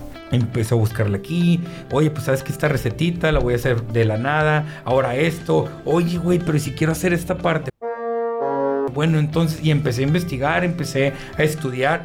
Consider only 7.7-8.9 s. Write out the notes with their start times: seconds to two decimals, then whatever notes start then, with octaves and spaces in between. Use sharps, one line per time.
7.82 A#3
8.40 C#3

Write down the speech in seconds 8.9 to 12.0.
Bueno, entonces, y empecé a investigar, empecé a estudiar.